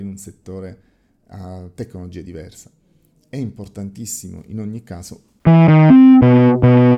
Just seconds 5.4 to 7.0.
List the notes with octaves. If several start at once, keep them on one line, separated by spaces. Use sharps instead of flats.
E3
D#3
C4
B2
B2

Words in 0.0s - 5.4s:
in un settore a tecnologia diversa. È importantissimo in ogni caso